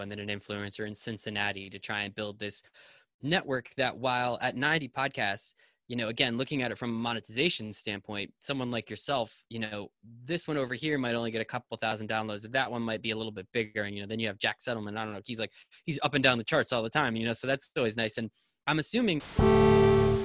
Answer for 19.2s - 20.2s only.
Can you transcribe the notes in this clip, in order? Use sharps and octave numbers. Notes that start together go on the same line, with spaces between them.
D1 F2 G#2 A3 G4